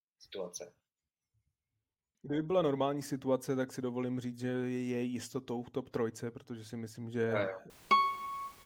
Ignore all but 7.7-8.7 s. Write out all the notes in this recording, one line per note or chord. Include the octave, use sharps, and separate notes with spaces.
C#6